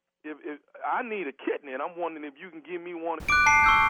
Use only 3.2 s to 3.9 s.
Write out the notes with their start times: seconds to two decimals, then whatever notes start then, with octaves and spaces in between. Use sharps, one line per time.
3.29 D6 F#6 D7
3.46 A5 C7
3.64 C#6 E6 G6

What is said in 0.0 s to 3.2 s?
if if I need a kidney, and I'm wondering if you can give me one